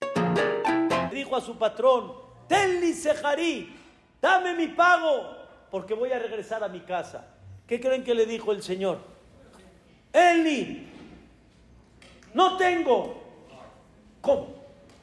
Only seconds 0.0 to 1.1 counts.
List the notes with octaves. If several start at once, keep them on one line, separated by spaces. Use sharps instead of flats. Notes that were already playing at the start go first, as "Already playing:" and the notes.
C#5
D3 F3 A#3 G#4
G4 G#4 A#4 D5
E4 G5 A5
F2 C5 E5 G#5 C6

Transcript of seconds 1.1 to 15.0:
dijo a su patrón, Tenli Sejarí, dame mi pago, porque voy a regresar a mi casa. ¿Qué creen que le dijo el Señor? Eli, no tengo. ¿Cómo?